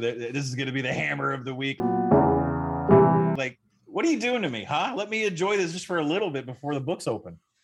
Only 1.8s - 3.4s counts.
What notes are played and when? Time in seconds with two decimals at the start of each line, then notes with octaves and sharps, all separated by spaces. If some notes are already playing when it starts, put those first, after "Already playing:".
Already playing: A#2 F#3 B3
2.11 E2 C#3 E3
2.89 C3 E3 G3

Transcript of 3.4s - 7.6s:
Like, what are you doing to me, huh? Let me enjoy this just for a little bit before the books open.